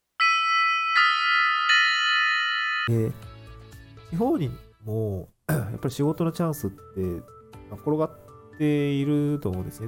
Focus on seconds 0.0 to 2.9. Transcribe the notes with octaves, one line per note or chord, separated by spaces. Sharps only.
E6 B6 D#7
D#6 F6 A6 B6
A6 A#6 D#7 F#7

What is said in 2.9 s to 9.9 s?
で、地方にも、 やっぱり仕事のチャンスって、転がっていると思うんですね。